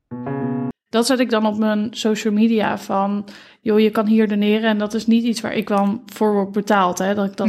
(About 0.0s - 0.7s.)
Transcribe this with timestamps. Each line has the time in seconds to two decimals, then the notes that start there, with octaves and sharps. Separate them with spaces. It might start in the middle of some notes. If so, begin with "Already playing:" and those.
0.11 B2
0.26 C#3
0.41 B2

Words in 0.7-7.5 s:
Dat zet ik dan op mijn social media van, joh, je kan hier doneren. En dat is niet iets waar ik dan voor word betaald, hè, dat ik dat